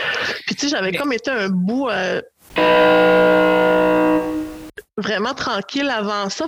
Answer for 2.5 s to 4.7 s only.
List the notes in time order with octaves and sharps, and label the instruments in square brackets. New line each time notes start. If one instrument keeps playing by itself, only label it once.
[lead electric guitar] D#4 B4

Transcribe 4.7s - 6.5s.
vraiment tranquille avant ça.